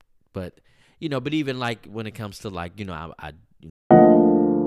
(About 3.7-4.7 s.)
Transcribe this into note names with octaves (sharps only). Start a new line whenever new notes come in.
D2 D3 F3 A#3 D#5 F#5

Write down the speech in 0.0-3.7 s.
but you know, but even like when it comes to like you know, I, I you